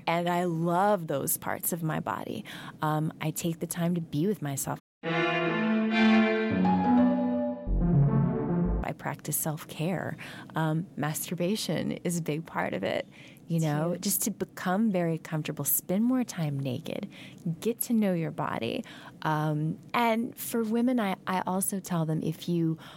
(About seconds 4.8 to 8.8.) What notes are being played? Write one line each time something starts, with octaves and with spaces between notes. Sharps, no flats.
E3 F4
A3
A3 F4 G5
F#2
G#5
B3
D5
F#1
F3
C#3
A3
B2
D3
F3
G#1